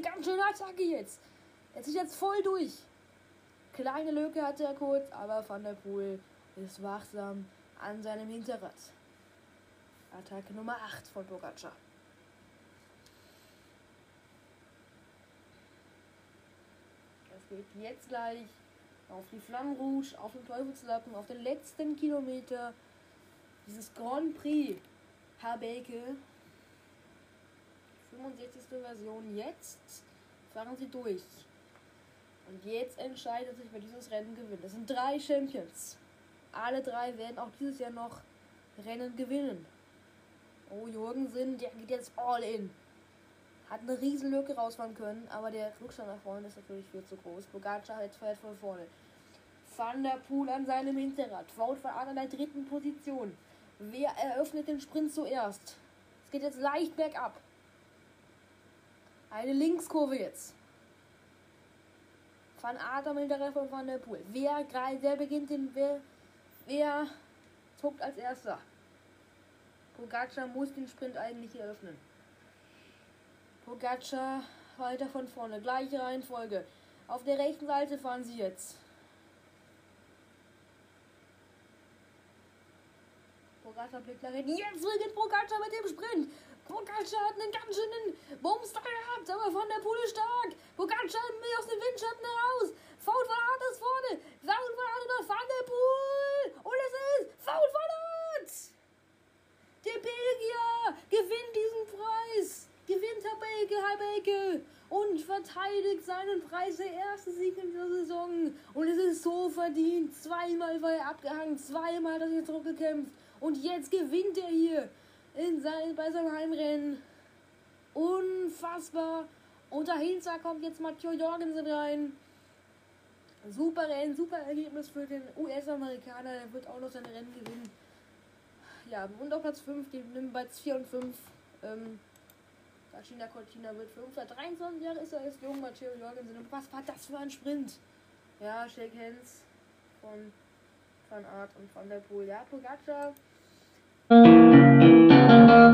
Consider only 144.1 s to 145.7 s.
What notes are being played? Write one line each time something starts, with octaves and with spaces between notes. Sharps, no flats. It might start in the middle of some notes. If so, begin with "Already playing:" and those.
Already playing: A#3
E3
C#3
E3
C#3 B3
A#3
D#2
A#3